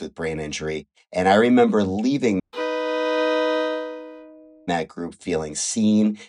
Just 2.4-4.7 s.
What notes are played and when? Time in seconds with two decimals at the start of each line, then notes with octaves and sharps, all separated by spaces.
2.53 D#4 B4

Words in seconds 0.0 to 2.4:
with brain injury. And I remember leaving